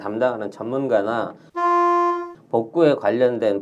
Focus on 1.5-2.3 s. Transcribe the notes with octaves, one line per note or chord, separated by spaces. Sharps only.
F4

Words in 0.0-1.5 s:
담당하는 전문가나